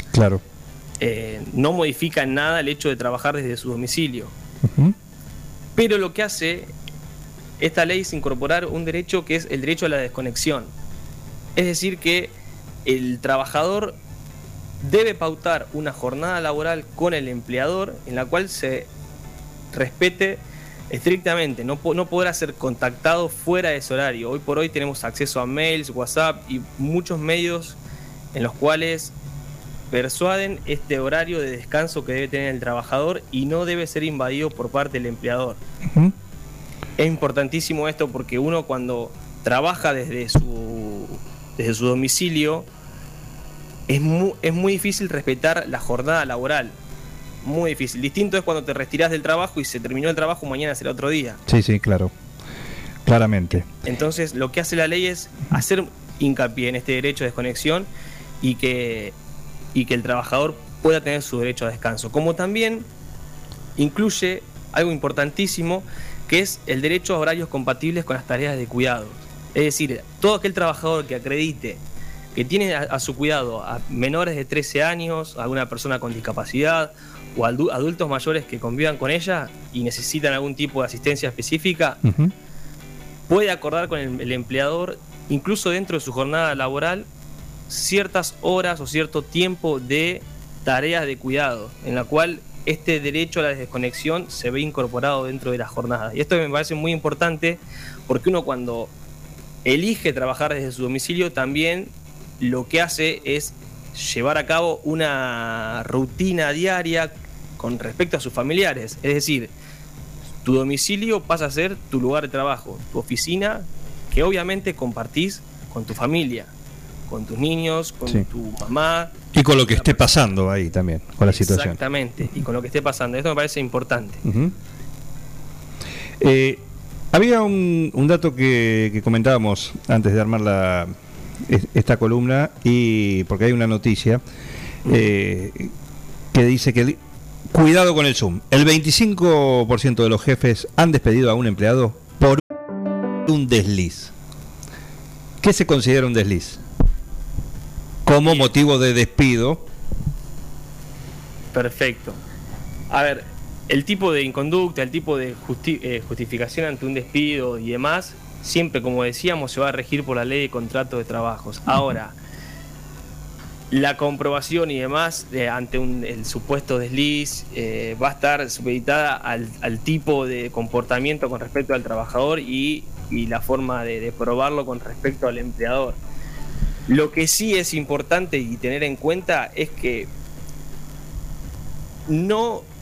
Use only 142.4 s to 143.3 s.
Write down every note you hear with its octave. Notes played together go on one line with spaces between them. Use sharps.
D4
G3
D4
B3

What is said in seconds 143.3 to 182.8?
un desliz. ¿Qué se considera un desliz? Como motivo de despido. Perfecto. A ver, el tipo de inconducta, el tipo de justi- eh, justificación ante un despido y demás, siempre, como decíamos, se va a regir por la ley de contratos de trabajos. Ahora, la comprobación y demás eh, ante un, el supuesto desliz eh, va a estar supeditada al, tipo de comportamiento con respecto al trabajador y, la forma de, de probarlo con respecto al empleador. Lo que sí es importante y tener en cuenta es que no,